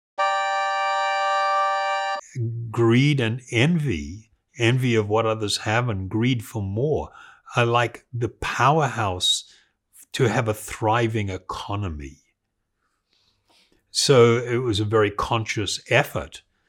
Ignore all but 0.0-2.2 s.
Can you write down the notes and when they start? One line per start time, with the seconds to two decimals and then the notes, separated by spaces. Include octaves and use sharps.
0.19 D5 G5 A#5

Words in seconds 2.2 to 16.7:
greed and envy, envy of what others have and greed for more are like the powerhouse to have a thriving economy. So it was a very conscious effort.